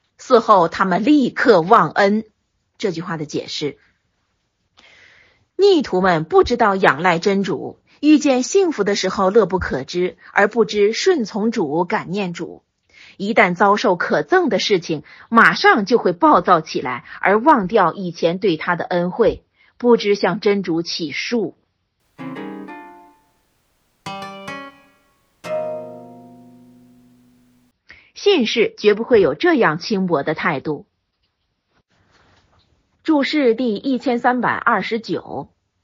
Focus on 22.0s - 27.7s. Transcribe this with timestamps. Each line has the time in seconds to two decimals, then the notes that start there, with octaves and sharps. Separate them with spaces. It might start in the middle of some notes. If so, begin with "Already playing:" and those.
22.19 C#3 E3 C4 C#4
22.36 G3 C#4 D#4 G#4 A#4
22.68 D4 F4
24.06 G3
24.22 D5
24.48 C#4
25.44 B2 F3 A#3 D#5 E5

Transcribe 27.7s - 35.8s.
信士绝不会有这样轻薄的态度。注释第一千三百二十九，